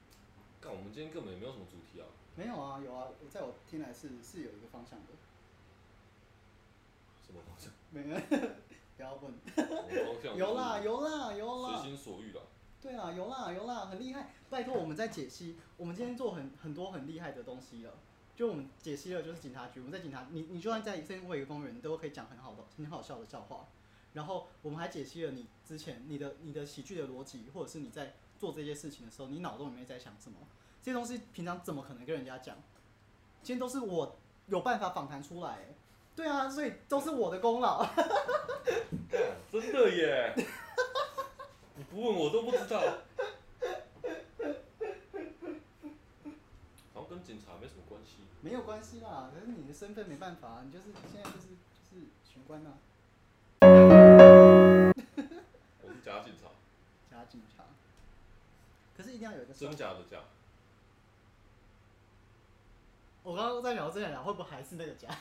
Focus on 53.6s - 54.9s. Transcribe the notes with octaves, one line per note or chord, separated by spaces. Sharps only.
F#2 C#5
F#3 D#5
C#5